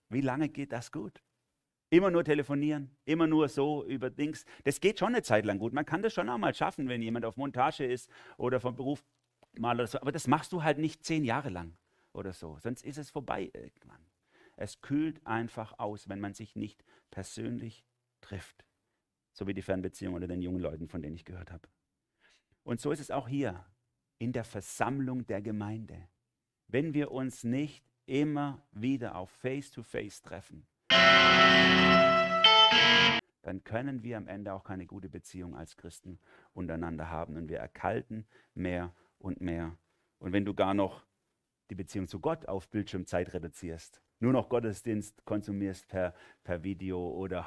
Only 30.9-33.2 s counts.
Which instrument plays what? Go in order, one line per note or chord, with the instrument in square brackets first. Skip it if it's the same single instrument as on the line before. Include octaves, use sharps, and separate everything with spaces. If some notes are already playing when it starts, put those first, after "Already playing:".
[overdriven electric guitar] F#3 C4 [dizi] E5
[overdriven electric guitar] A4
A#3 E4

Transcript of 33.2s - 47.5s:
dann können wir am Ende auch keine gute Beziehung als Christen untereinander haben. Und wir erkalten mehr und mehr. Und wenn du gar noch die Beziehung zu Gott auf Bildschirmzeit reduzierst, nur noch Gottesdienst konsumierst per, per Video oder